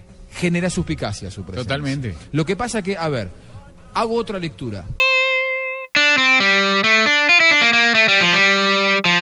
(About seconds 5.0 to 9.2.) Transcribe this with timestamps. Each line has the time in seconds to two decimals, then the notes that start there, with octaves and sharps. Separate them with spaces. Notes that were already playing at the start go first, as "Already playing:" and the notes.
Already playing: C5
5.96 D4
6.18 C4
6.40 G3
6.84 A3
7.06 D4
7.29 F4
7.40 E4
7.51 D4
7.61 A#3
7.73 A#3
7.95 A3
8.08 G3
8.21 F3
8.33 G3
9.05 F3